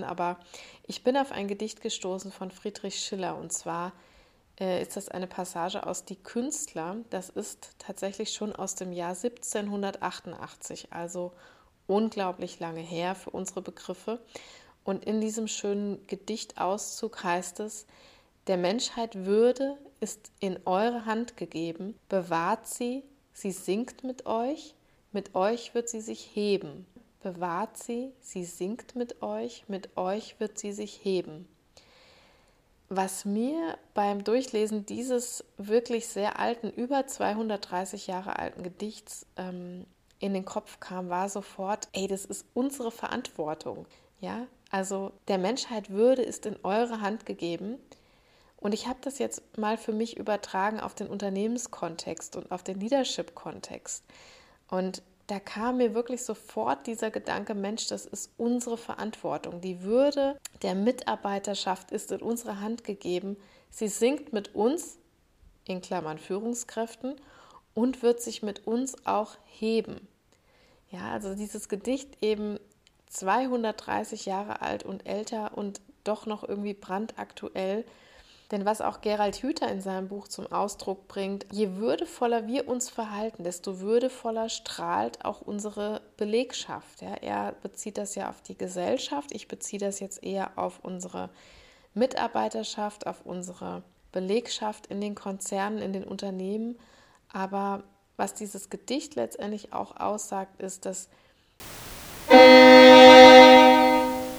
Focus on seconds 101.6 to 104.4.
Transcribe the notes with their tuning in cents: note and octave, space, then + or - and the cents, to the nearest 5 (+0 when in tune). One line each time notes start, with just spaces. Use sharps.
C4 -35 D#4 +0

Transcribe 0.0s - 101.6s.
Aber ich bin auf ein Gedicht gestoßen von Friedrich Schiller und zwar äh, ist das eine Passage aus Die Künstler. Das ist tatsächlich schon aus dem Jahr 1788, also unglaublich lange her für unsere Begriffe. Und in diesem schönen Gedichtauszug heißt es, der Menschheit Würde ist in eure Hand gegeben, bewahrt sie, Sie singt mit euch, mit euch wird sie sich heben. Bewahrt sie, sie singt mit euch, mit euch wird sie sich heben. Was mir beim Durchlesen dieses wirklich sehr alten, über 230 Jahre alten Gedichts ähm, in den Kopf kam, war sofort, ey, das ist unsere Verantwortung. Ja, also der Menschheit Würde ist in eure Hand gegeben. Und ich habe das jetzt mal für mich übertragen auf den Unternehmenskontext und auf den Leadership-Kontext. Und da kam mir wirklich sofort dieser Gedanke, Mensch, das ist unsere Verantwortung. Die Würde der Mitarbeiterschaft ist in unsere Hand gegeben. Sie sinkt mit uns, in Klammern Führungskräften, und wird sich mit uns auch heben. Ja, also dieses Gedicht eben 230 Jahre alt und älter und doch noch irgendwie brandaktuell denn was auch Gerald Hüther in seinem Buch zum Ausdruck bringt, je würdevoller wir uns verhalten, desto würdevoller strahlt auch unsere Belegschaft. Ja, er bezieht das ja auf die Gesellschaft, ich beziehe das jetzt eher auf unsere Mitarbeiterschaft, auf unsere Belegschaft in den Konzernen, in den Unternehmen. Aber was dieses Gedicht letztendlich auch aussagt, ist, dass